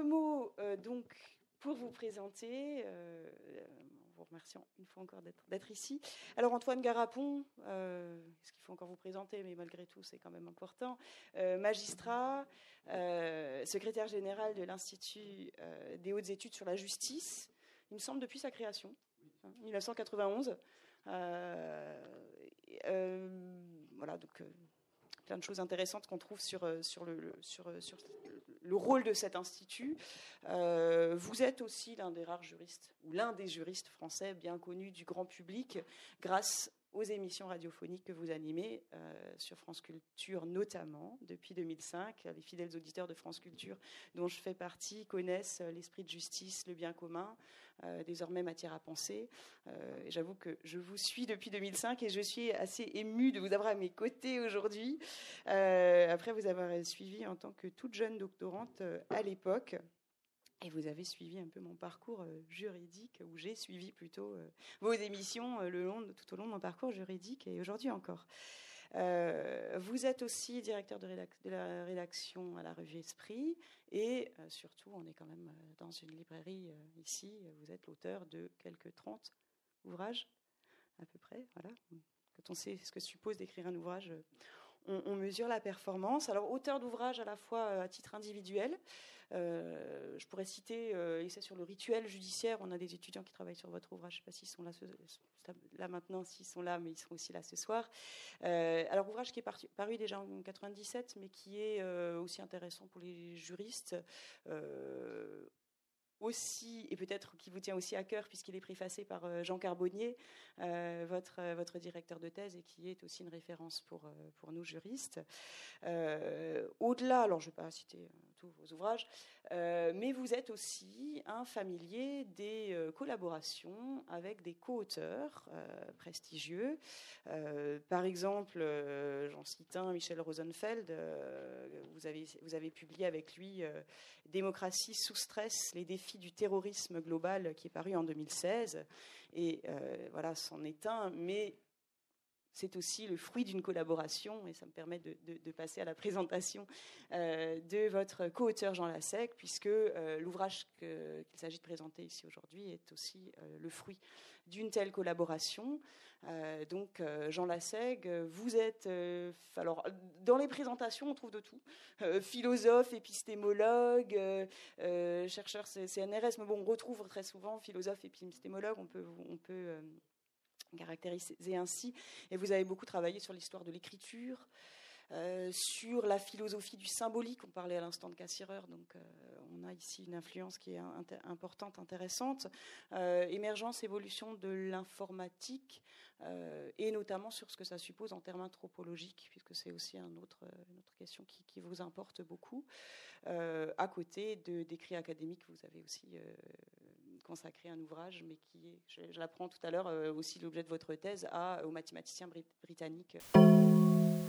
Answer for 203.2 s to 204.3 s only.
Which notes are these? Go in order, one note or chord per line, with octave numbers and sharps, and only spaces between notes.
E3 G#3 F#4 C5 E5 C#6